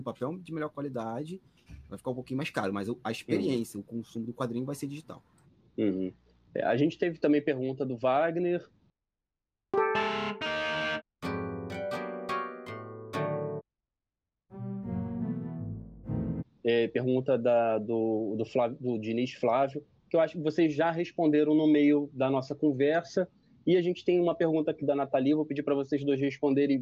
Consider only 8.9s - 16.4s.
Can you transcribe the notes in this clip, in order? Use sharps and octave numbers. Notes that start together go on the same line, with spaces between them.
G4 A4
G#3 E5 A5
A#3 D#4
F2 G#2 F#3 G4 B4
G3 F#5 G5
F#3 G3 A#3 B3 D4 G4
F#4 G4 C#5 D#5 F5 G#5
A2 C6
A2 D3 D#3 F#3 A3
B2 G3
F1 A2 F#3 A#3
B2 E3 A3 B3
G#1
A#1 E2 B2 D#3 A3 C4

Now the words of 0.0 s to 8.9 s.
papel de melhor qualidade, vai ficar um pouquinho mais caro, mas a experiência, uhum. o consumo do quadrinho vai ser digital. Uhum. É, a gente teve também pergunta do Wagner,